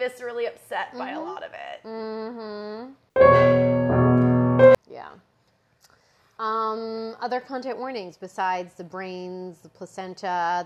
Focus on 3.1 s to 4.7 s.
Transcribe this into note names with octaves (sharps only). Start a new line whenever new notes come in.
C5
E2 B2 C#5
E2 B2
C5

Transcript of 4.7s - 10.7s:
yeah. Um, other content warnings besides the brains, the placenta,